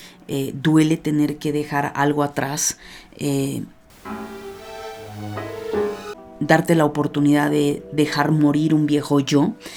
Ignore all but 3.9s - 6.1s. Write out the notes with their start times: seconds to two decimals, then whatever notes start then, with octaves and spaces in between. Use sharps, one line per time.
4.05 F#2 A2 G4
4.48 A4 E5 G5
4.94 G#2 F#5
5.36 G#3 E4 A4 A#4 D#5
5.73 G2 G3 G#3 G#4 D#6 E6 F#6